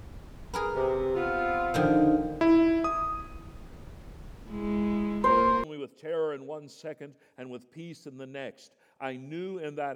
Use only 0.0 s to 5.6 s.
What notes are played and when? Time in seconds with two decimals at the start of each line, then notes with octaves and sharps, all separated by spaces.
0.54 G#4 A#4 B4
0.74 C3
1.14 B3 C4 F4
1.74 D3 D#3 F3
2.41 E4
2.84 D#6
4.50 G#3 E4
5.24 A#3 F4 A#4 C5